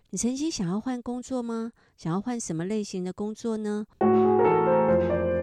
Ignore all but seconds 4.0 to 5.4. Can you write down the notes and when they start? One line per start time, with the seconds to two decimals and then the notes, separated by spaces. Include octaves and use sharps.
4.01 A2 F#4
4.24 G#4
4.39 A#4
4.44 E3 A4
4.66 C5
4.88 F2 C5
5.10 D5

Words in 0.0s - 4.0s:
你曾经想要换工作吗？想要换什么类型的工作呢？